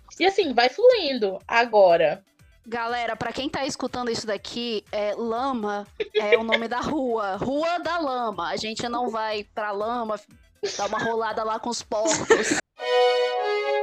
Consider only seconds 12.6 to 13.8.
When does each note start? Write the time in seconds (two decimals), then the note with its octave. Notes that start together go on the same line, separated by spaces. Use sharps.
12.81 B4 D#5 F#5
13.37 G#4 C#5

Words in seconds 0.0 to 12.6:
E assim, vai fluindo. Agora, Galera, pra quem tá escutando isso daqui, é Lama é o nome da rua. Rua da Lama. A gente não vai pra Lama dar uma rolada lá com os porcos.